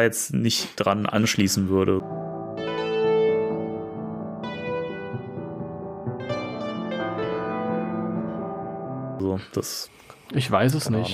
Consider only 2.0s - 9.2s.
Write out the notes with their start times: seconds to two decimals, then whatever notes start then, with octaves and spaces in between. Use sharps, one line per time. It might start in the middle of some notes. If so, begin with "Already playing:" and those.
Already playing: A1 A2 E3 G3
2.11 E3
2.34 A2
2.57 A1 A4
2.67 B4
2.78 A3 A4
3.04 E3
3.27 G2
3.51 A1
3.74 A3
3.97 E3
4.20 G2
4.43 E2 B4
4.67 E2
4.90 G3
5.13 B2
5.37 E2
5.60 E2
5.82 G3
6.06 B2
6.20 C5
6.29 B1 D5
6.53 A3
6.61 D5
6.76 F3
6.91 C5
7.00 A2
7.18 A4
7.22 B1 B4
7.46 A3
7.69 F3
7.92 A2
8.15 E2
8.39 G3
8.62 E3
8.85 C3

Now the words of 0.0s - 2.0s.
jetzt nicht dran anschließen würde.